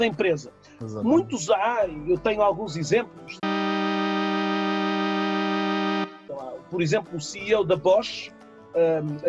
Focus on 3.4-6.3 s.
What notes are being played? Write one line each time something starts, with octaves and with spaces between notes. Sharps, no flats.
G3 D#4